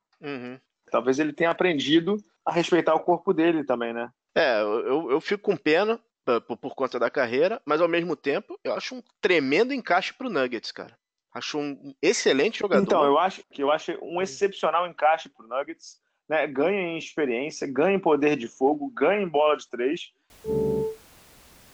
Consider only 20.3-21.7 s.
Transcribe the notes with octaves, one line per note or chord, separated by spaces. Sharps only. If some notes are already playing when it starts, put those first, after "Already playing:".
D2 C#3 G3 A4